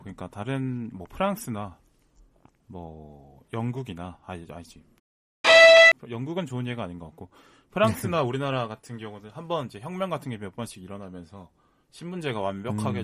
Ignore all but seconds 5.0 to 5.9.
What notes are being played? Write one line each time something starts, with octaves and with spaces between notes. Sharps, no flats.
E5